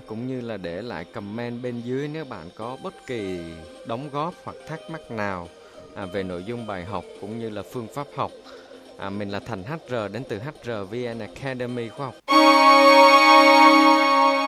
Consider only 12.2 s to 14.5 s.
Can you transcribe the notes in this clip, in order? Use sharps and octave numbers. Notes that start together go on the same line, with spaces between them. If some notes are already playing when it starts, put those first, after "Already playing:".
C#4 D#4 C#6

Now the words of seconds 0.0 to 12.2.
cũng như là để lại comment bên dưới nếu bạn có bất kỳ đóng góp hoặc thắc mắc nào à, về nội dung bài học cũng như là phương pháp học. À, mình là Thành HR đến từ HRVN Academy khoa học